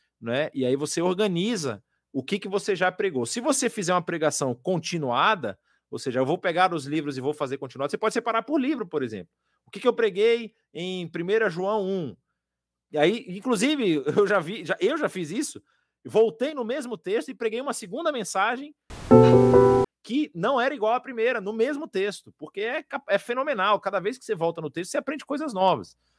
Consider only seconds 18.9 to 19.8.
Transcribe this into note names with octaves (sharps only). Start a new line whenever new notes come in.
B2 A4 C5
G4 B4
G4 B4